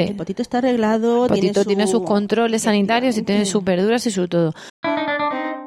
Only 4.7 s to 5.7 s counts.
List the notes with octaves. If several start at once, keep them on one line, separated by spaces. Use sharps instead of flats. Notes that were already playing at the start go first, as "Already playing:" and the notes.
D4 E4
D#4
D4
D4
C4 D#4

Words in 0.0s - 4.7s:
El potito está arreglado. El potito tiene, su- sus controles sanitarios y tiene sus verduras y su todo.